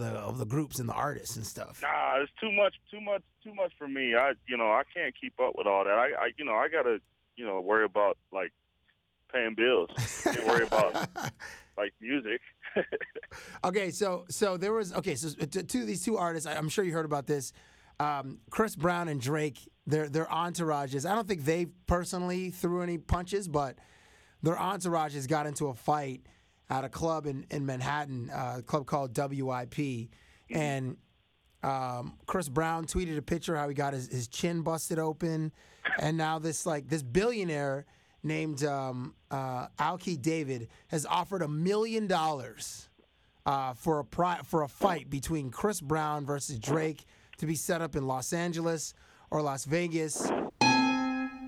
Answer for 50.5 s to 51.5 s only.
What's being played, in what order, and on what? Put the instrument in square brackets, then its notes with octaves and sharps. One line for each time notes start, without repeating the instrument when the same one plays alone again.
[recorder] C4 [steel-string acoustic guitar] G#5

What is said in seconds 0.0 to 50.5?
the of the groups and the artists and stuff. Nah, it's too much, too much, too much for me. I, you know, I can't keep up with all that. I, I you know, I gotta, you know, worry about like paying bills. Can't worry about like music. Okay, so so there was okay, so to, to these two artists, I'm sure you heard about this. Um, Chris Brown and Drake, their their entourages. I don't think they personally threw any punches, but their entourages got into a fight at a club in in Manhattan, uh, a club called WIP, and um, Chris Brown tweeted a picture how he got his, his chin busted open, and now this like this billionaire named um, uh, Alki David has offered a million dollars uh, for a pri- for a fight between Chris Brown versus Drake to be set up in Los Angeles or Las Vegas,